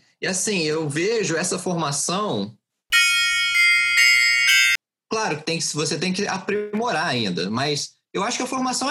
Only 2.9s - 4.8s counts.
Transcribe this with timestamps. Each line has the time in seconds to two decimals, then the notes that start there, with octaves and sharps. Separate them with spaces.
2.92 F6 A#6 C#7 D#7 F#7
3.55 C7
3.97 A#6 B6 C#7 F7
4.48 G6 C#7 E7 F#7 G7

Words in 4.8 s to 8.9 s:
claro que tem que, você tem que aprimorar ainda, mas eu acho que a formação